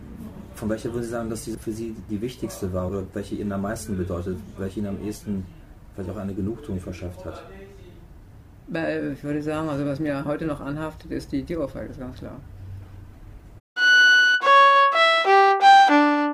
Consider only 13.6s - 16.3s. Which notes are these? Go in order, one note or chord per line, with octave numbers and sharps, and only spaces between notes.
F#6
C#5
E5
G4
G5
D4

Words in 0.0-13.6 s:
von welcher würden Sie sagen, dass diese für Sie die wichtigste war oder welche Ihnen am meisten bedeutet, welche Ihnen am ehesten vielleicht auch eine Genugtuung verschafft hat? Ich würde sagen, also was mir heute noch anhaftet, ist die, die Ohrfeige, ist ganz klar.